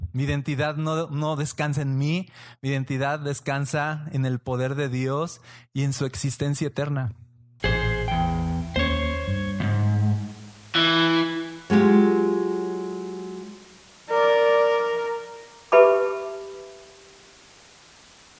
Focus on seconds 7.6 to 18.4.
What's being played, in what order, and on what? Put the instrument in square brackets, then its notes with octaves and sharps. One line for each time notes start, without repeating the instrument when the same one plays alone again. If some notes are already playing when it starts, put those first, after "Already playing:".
[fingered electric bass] A1 A#2 [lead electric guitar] G#4 C5
[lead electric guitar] E2 G5
[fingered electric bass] D#2 A#3 C#4 [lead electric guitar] C5 C#5
[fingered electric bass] G2
[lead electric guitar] D2 G#2
[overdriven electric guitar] E3
[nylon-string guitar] F#3 G#3 F4 G4
[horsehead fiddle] A#4 [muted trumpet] D5
[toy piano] G4 B4 E5 A5 B5 D6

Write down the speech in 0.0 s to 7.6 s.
Mi identidad no, no descansa en mí, mi identidad descansa en el poder de Dios y en su existencia eterna.